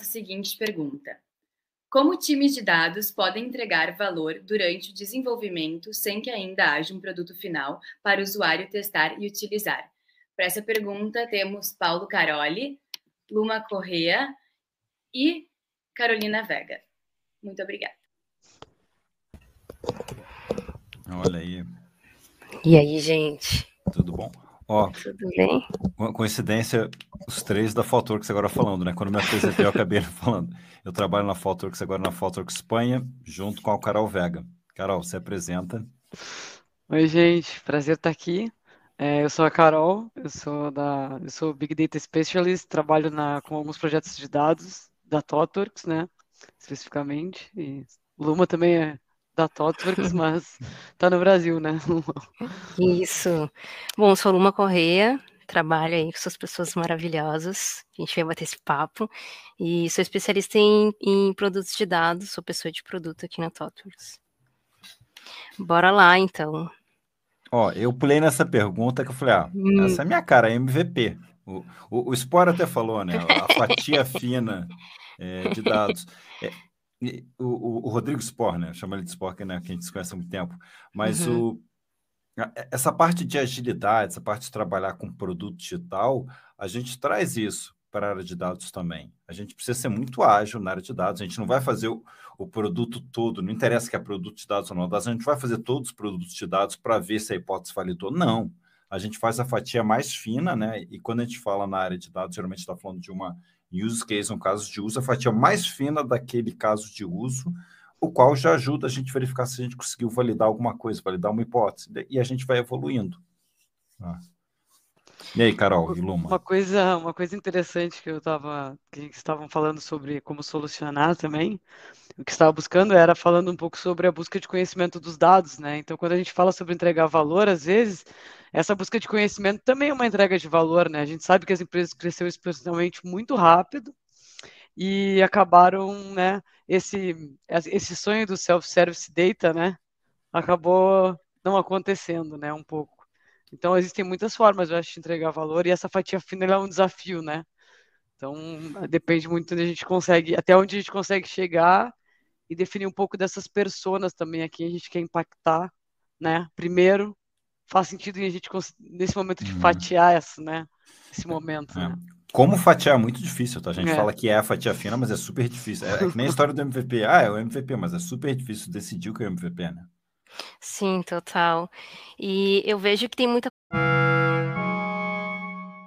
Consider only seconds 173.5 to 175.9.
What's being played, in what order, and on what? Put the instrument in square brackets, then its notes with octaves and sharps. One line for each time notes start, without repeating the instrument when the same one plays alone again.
[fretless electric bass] C#3 F#3 G3 [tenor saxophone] E3 [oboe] F5
[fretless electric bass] F#3 [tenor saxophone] G#3 [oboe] C#6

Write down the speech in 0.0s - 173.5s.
seguinte pergunta: Como times de dados podem entregar valor durante o desenvolvimento sem que ainda haja um produto final para o usuário testar e utilizar? Para essa pergunta, temos Paulo Caroli, Luma Correa e Carolina Vega. Muito obrigada. Olha aí. E aí, gente? Tudo bom? Ó, Tudo bem? Uma coincidência, os três da Faltworks agora falando, né? Quando me apresentei, eu acabei falando. Eu trabalho na Faltworks agora na Faltworks Espanha, junto com a Carol Vega. Carol, se apresenta. Oi, gente, prazer estar aqui. É, eu sou a Carol, eu sou da, eu sou Big Data Specialist, trabalho na, com alguns projetos de dados da ThoughtWorks, né, especificamente, e Luma também é da ThoughtWorks, mas está no Brasil, né? Isso. Bom, sou Luma Correia, trabalho aí com essas pessoas maravilhosas, a gente vai bater esse papo, e sou especialista em, em produtos de dados, sou pessoa de produto aqui na ThoughtWorks. Bora lá, então. Ó, eu pulei nessa pergunta que eu falei, ah, hum. essa é minha cara, MVP. O, o, o Spore até falou, né? A fatia fina é, de dados. É, o, o, Rodrigo Spor, né? Chama ele de Spor, que, né, que a gente se conhece há muito tempo. Mas uhum. o, essa parte de agilidade, essa parte de trabalhar com produto digital, a gente traz isso para a área de dados também. A gente precisa ser muito ágil na área de dados. A gente não vai fazer o, o produto todo, não interessa que é produto de dados ou não, a gente vai fazer todos os produtos de dados para ver se a hipótese validou. Não. A gente faz a fatia mais fina, né? E quando a gente fala na área de dados, geralmente está falando de uma use case, um caso de uso, a fatia mais fina daquele caso de uso, o qual já ajuda a gente a verificar se a gente conseguiu validar alguma coisa, validar uma hipótese, e a gente vai evoluindo. Ah. E aí, Carol e Luma? Uma coisa, uma coisa interessante que eu estava, que estavam falando sobre como solucionar também, o que estava buscando era falando um pouco sobre a busca de conhecimento dos dados, né? Então, quando a gente fala sobre entregar valor, às vezes, essa busca de conhecimento também é uma entrega de valor, né? A gente sabe que as empresas cresceram exponencialmente muito rápido e acabaram, né, esse, esse sonho do self-service data, né, acabou não acontecendo, né, um pouco. Então, existem muitas formas, eu acho, de entregar valor, e essa fatia fina é um desafio, né? Então, depende muito onde a gente consegue, até onde a gente consegue chegar e definir um pouco dessas pessoas também aqui a gente quer impactar, né? Primeiro, faz sentido a gente, nesse momento de uhum. fatiar essa, né? Esse momento, é. né? Como fatiar é muito difícil, tá? A gente é. fala que é a fatia fina, mas é super difícil. É, é que nem a história do MVP. Ah, é o MVP, mas é super difícil decidir o que é o MVP, né? Sim, total. E eu vejo que tem muita